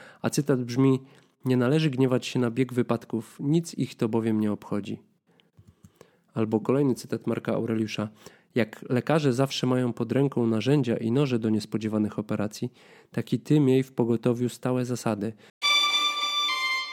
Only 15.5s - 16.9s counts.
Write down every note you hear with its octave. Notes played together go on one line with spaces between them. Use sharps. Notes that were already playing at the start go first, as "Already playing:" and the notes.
D6
D6
D6
C6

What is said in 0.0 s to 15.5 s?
A cytat brzmi: Nie należy gniewać się na bieg wypadków, nic ich to bowiem nie obchodzi. Albo kolejny cytat Marka Aureliusza: Jak lekarze zawsze mają pod ręką narzędzia i noże do niespodziewanych operacji, tak i ty miej w pogotowiu stałe zasady,